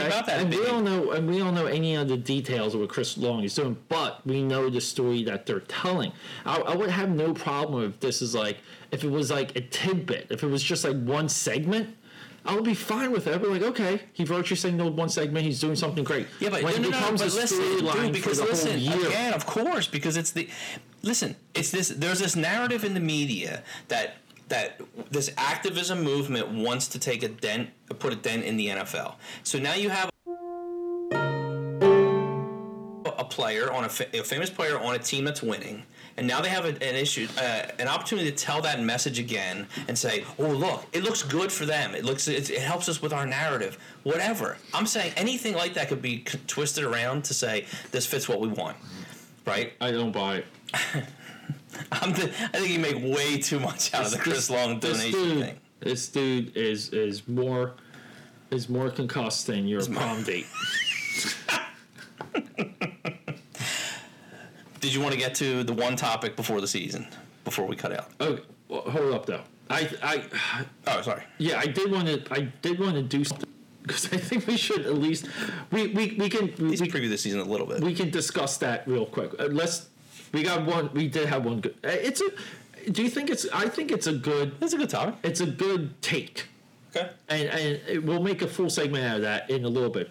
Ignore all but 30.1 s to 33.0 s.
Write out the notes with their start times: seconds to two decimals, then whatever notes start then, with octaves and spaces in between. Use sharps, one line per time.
30.26 F4
31.11 C#3 A#4 D#5
31.81 G3 A3 G5